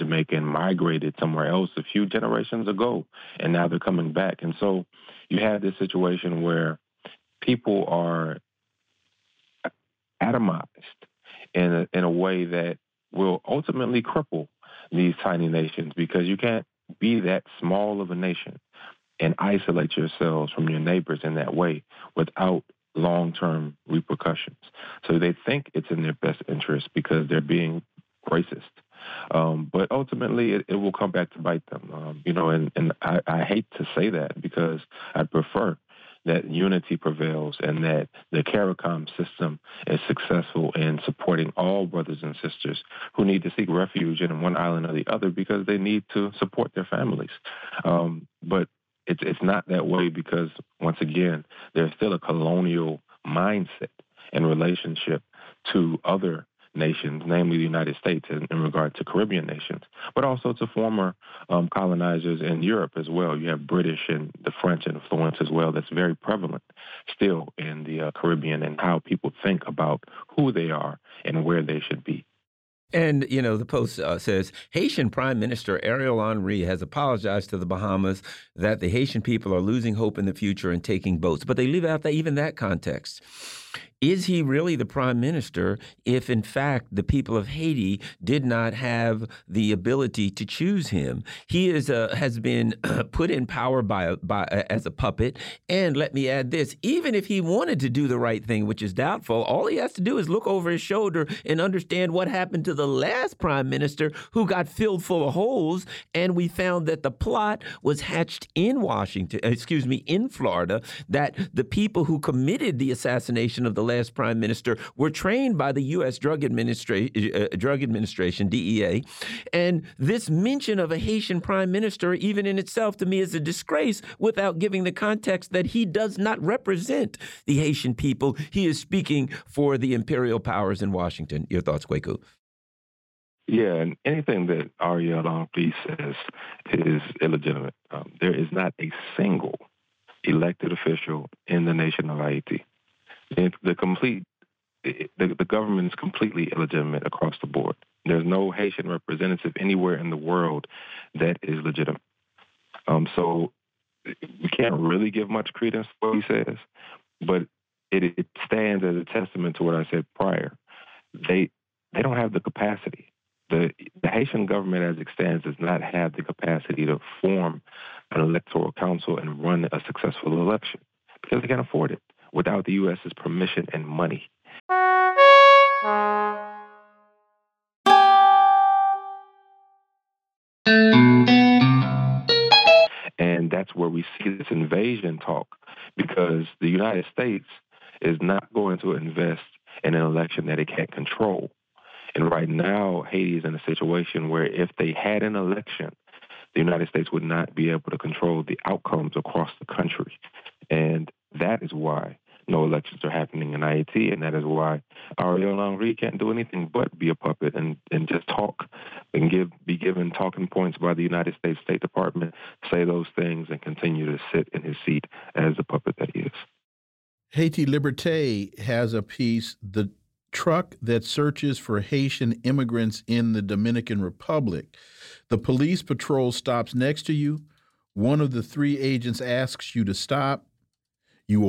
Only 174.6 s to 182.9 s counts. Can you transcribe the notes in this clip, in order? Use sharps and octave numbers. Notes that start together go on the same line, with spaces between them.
F#4
C#5
G#3
G4 G#5
A3
B2
B3
C3
C2
A#4
G#5
E5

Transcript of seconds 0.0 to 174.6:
Jamaica and migrated somewhere else a few generations ago, and now they're coming back. And so you have this situation where people are atomized in a, in a way that will ultimately cripple these tiny nations because you can't be that small of a nation and isolate yourselves from your neighbors in that way without long-term repercussions. So they think it's in their best interest because they're being racist. Um, but ultimately, it, it, will come back to bite them. Um, you know, and, and I, I hate to say that because I prefer that unity prevails and that the CARICOM system is successful in supporting all brothers and sisters who need to seek refuge in one island or the other because they need to support their families. Um, but it's it's not that way because once again, there's still a colonial mindset and relationship to other nations, namely the United States, in, in regard to Caribbean nations, but also to former um, colonizers in Europe as well. You have British and the French influence as well that's very prevalent still in the uh, Caribbean and how people think about who they are and where they should be. And, you know, the Post uh, says Haitian Prime Minister Ariel Henry has apologized to the Bahamas that the Haitian people are losing hope in the future and taking boats. But they leave out that, even that context. Is he really the prime minister if, in fact, the people of Haiti did not have the ability to choose him? He is a, has been put in power by, by as a puppet. And let me add this: even if he wanted to do the right thing, which is doubtful, all he has to do is look over his shoulder and understand what happened to the last prime minister who got filled full of holes. And we found that the plot was hatched in Washington, excuse me, in Florida. That the people who committed the assassination of the last prime minister were trained by the U.S. Drug, Administra uh, Drug Administration, DEA. And this mention of a Haitian prime minister, even in itself, to me, is a disgrace without giving the context that he does not represent the Haitian people. He is speaking for the imperial powers in Washington. Your thoughts, Kweku? Yeah, and anything that Ariel Henry says is illegitimate. Um, there is not a single elected official in the nation of Haiti the complete the, the government is completely illegitimate across the board. There's no Haitian representative anywhere in the world that is legitimate. Um, so we can't really give much credence to what he says, but it, it stands as a testament to what I said prior. They they don't have the capacity. The, the Haitian government, as it stands, does not have the capacity to form an electoral council and run a successful election because they can't afford it without the U.S.'s permission and money.